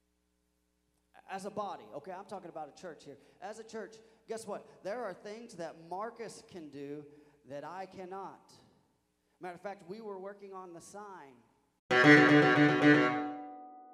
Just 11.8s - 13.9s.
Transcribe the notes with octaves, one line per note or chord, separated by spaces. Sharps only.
B2
D3
B2
D3
B2
D3
B2
D3
B2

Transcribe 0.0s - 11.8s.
As a body, okay, I'm talking about a church here. As a church, guess what? There are things that Marcus can do that I cannot. Matter of fact, we were working on the sign